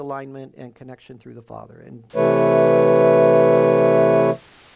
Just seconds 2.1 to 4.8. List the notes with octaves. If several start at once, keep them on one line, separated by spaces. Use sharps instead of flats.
C3 E3 A3 B4 C#5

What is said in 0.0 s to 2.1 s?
alignment and connection through the Father and